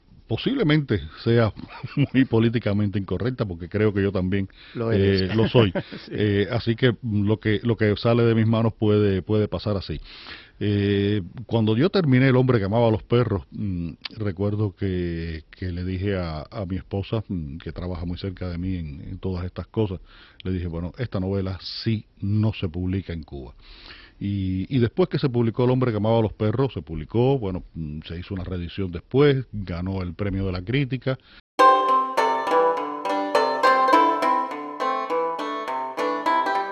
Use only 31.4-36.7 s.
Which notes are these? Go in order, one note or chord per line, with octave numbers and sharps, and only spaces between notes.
D3 G4 C5
C4
C3 A4 D5
E3 G3
D3
G3 D4
C3 A4 D5
G3 C4 G4 C5
C5
D3 E4 A4
C4 E4
D3
A3 C4
E3
A3 D4
C3
E3 A3 D4
C3 E4
G4
G3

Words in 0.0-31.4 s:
posiblemente sea muy políticamente incorrecta porque creo que yo también lo, eh, soy. Eh, así que lo que lo que sale de mis manos puede puede pasar así eh, cuando yo terminé El hombre que amaba a los perros, mm, recuerdo que, le dije a, mi esposa, mm, que trabaja muy cerca de mí en, todas estas cosas, le dije, bueno, esta novela sí no se publica en Cuba. Y, después que se publicó El hombre que amaba a los perros, se publicó, bueno, mm, se hizo una reedición después, ganó el premio de la crítica,